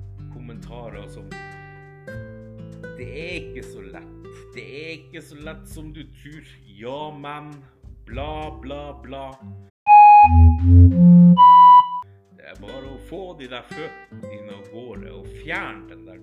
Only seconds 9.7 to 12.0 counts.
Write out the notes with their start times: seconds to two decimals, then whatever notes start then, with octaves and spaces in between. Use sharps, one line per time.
9.88 G#5
10.26 E2
10.61 F2
10.93 F3
11.38 B5